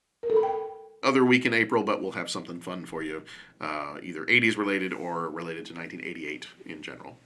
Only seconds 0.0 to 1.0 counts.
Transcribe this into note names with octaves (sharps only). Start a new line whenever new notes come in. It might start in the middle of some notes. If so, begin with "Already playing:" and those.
A#4
A4
B5
G5